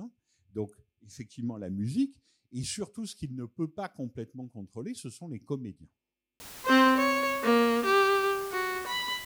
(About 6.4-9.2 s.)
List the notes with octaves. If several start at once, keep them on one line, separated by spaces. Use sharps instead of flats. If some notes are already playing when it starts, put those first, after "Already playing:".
C4 C5
C#5
A#3
G4
F#4
B5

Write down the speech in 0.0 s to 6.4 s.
hein. Donc, effectivement, la musique. Et surtout, ce qu'il ne peut pas complètement contrôler, ce sont les comédiens.